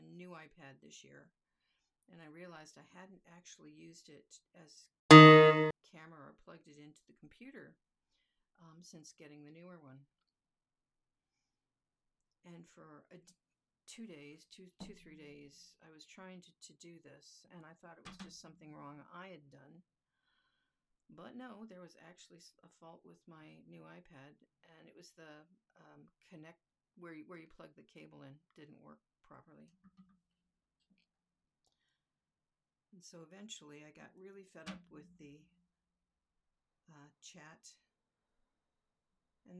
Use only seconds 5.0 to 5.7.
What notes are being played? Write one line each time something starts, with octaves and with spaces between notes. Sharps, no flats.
D#3